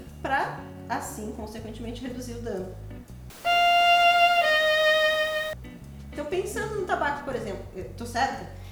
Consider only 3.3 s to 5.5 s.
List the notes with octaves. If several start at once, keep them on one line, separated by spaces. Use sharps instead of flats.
F5
D#5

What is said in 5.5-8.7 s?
Então pensando no tabaco, por exemplo, tô certa?